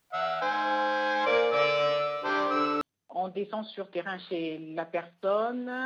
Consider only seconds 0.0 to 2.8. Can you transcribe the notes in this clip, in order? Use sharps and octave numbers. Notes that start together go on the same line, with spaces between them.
E5 F#5
C5 G#5
A#3 D5
D5 E6
D4 G4 C5
D3 E6